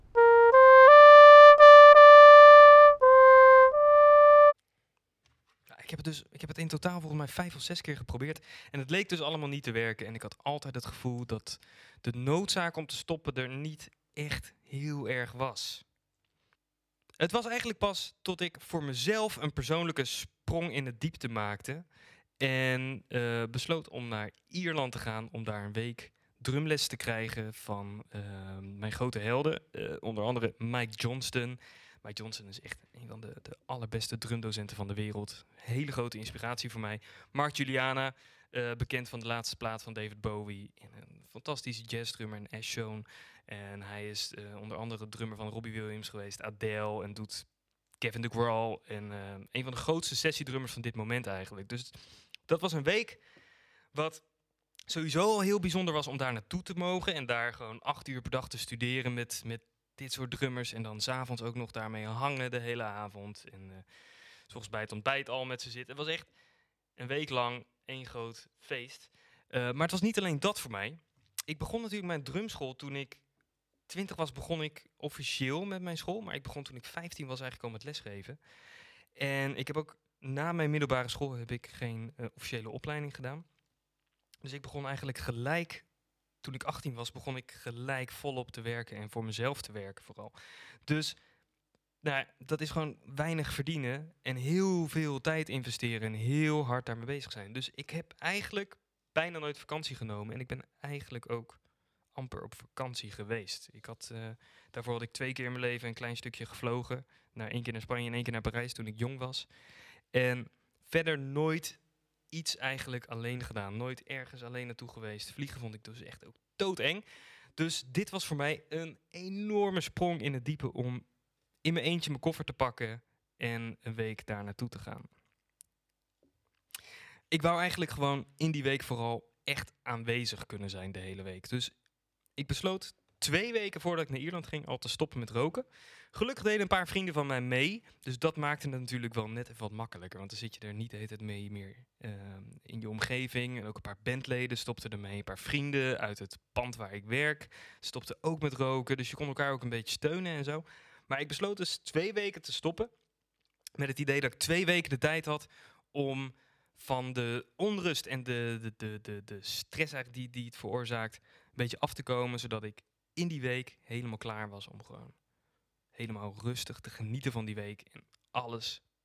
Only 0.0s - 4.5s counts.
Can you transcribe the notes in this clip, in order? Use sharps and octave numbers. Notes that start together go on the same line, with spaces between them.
A#4
C5
D5
D5
D5
C5
D5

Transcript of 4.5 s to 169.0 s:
Ik heb het dus, ik heb het in totaal volgens mij vijf of zes keer geprobeerd. En het leek dus allemaal niet te werken. En ik had altijd het gevoel dat de noodzaak om te stoppen er niet echt heel erg was. Het was eigenlijk pas tot ik voor mezelf een persoonlijke sprong in de diepte maakte. En uh, besloot om naar Ierland te gaan om daar een week drumles te krijgen van uh, mijn grote helden. Uh, onder andere Mike Johnston. Mike Johnston is echt een van de, de allerbeste drumdocenten van de wereld. Hele grote inspiratie voor mij. Mark Juliana, uh, bekend van de laatste plaat van David Bowie. En een fantastische jazzdrummer en Ash Shown. En hij is onder andere drummer van Robbie Williams geweest, Adele en doet Kevin de Graal. En een van de grootste sessiedrummers van dit moment eigenlijk. Dus dat was een week wat sowieso al heel bijzonder was om daar naartoe te mogen. En daar gewoon acht uur per dag te studeren met, met dit soort drummers. En dan s'avonds ook nog daarmee hangen de hele avond. En uh, volgens bij het ontbijt al met ze zitten. Het was echt een week lang één groot feest. Uh, maar het was niet alleen dat voor mij. Ik begon natuurlijk mijn drumschool toen ik 20 was, begon ik officieel met mijn school. Maar ik begon toen ik 15 was eigenlijk al met lesgeven. En ik heb ook na mijn middelbare school heb ik geen uh, officiële opleiding gedaan. Dus ik begon eigenlijk gelijk, toen ik 18 was, begon ik gelijk volop te werken en voor mezelf te werken vooral. Dus nou, dat is gewoon weinig verdienen en heel veel tijd investeren en heel hard daarmee bezig zijn. Dus ik heb eigenlijk bijna nooit vakantie genomen en ik ben eigenlijk ook amper op vakantie geweest. Ik had, uh, daarvoor had ik twee keer in mijn leven een klein stukje gevlogen. Naar één keer naar Spanje en één keer naar Parijs toen ik jong was. En verder nooit iets eigenlijk alleen gedaan. Nooit ergens alleen naartoe geweest. Vliegen vond ik dus echt ook doodeng. Dus dit was voor mij een enorme sprong in het diepe om in mijn eentje mijn koffer te pakken en een week daar naartoe te gaan. Ik wou eigenlijk gewoon in die week vooral echt aanwezig kunnen zijn de hele week. Dus ik besloot twee weken voordat ik naar Ierland ging al te stoppen met roken. Gelukkig deden een paar vrienden van mij mee. Dus dat maakte het natuurlijk wel net even wat makkelijker. Want dan zit je er niet de hele tijd mee meer uh, in je omgeving. En ook een paar bandleden stopten ermee. Een paar vrienden uit het pand waar ik werk stopten ook met roken. Dus je kon elkaar ook een beetje steunen en zo. Maar ik besloot dus twee weken te stoppen. Met het idee dat ik twee weken de tijd had om van de onrust en de, de, de, de, de stress eigenlijk die, die het veroorzaakt, een beetje af te komen, zodat ik in die week helemaal klaar was om gewoon helemaal rustig te genieten van die week en alles